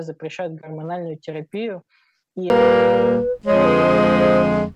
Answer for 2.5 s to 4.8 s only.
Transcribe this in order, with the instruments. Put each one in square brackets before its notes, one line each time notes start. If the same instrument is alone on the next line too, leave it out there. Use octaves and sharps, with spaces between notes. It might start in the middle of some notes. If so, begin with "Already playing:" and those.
Already playing: [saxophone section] A#2 G3 A#3 [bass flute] B4
[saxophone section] F2 D3 F3 G#3 [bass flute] C#5
[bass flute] B4
C5
C5
C5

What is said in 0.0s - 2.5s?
запрещают гормональную терапию и